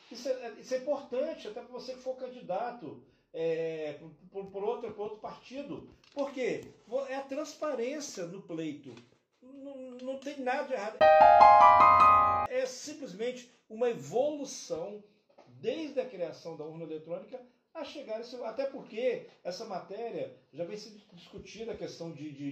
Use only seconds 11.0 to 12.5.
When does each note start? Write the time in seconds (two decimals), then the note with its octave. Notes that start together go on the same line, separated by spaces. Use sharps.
11.01 D#5 G5
11.21 F5 G#5
11.40 G#5 C6
11.61 B5 D6
11.80 C6 D#6
12.00 C6 D#6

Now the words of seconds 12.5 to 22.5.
É simplesmente uma evolução desde a criação da urna eletrônica a chegar esse, até porque essa matéria já vem sendo discutida a questão de, de,